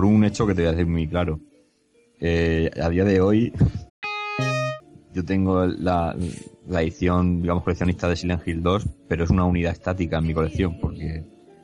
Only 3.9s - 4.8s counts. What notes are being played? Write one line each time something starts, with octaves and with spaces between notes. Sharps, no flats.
G#4
C3 D#5